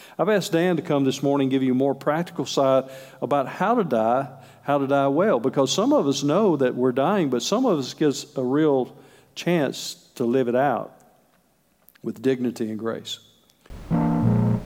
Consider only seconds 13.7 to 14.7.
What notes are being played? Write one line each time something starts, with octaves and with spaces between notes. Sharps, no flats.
E3 G3 A#3 D4
A#2 F3 G#3